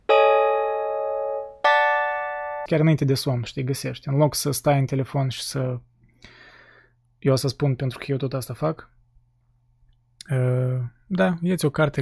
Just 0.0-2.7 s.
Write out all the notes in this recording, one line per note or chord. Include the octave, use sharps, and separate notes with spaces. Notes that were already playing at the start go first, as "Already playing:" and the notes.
A4 C#5 D#5 G#5 D#6
D5 F#5 A5 D6 A6 B6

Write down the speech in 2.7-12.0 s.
chiar înainte de somn, știi, găsești. În loc să stai în telefon și să... Eu o să spun pentru că eu tot asta fac. Uh, da, ieți o carte